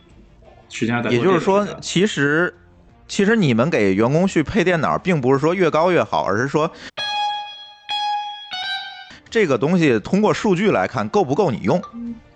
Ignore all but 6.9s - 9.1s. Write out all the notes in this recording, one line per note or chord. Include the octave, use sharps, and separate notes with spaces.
G#5
G#5
F#5
G5